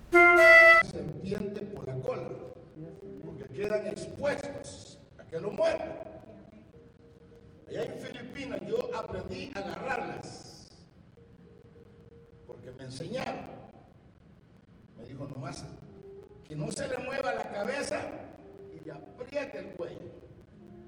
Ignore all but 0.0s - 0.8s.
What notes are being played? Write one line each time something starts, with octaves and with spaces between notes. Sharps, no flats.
F4
E5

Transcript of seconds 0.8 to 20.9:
serpiente por la cola, porque quedan expuestos a que lo muerdan. Allá en Filipinas yo aprendí a agarrarlas, porque me enseñaron. Me dijo nomás que no se le mueva la cabeza y le apriete el cuello